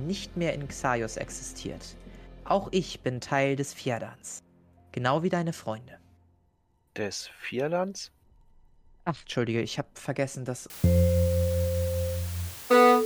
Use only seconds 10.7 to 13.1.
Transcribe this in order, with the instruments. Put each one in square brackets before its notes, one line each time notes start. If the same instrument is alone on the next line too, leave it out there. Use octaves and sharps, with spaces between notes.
[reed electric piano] F2 [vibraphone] C5
[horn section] B3 [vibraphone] A4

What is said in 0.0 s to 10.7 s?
nicht mehr in Xaios existiert. Auch ich bin Teil des Vierdans. Genau wie deine Freunde. Des Vierlands? Ach, entschuldige, ich habe vergessen, dass